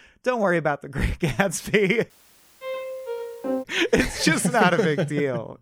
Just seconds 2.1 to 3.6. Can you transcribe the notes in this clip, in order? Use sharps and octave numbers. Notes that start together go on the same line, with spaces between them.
C5
A#4
C4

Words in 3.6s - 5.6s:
it's just not a big deal.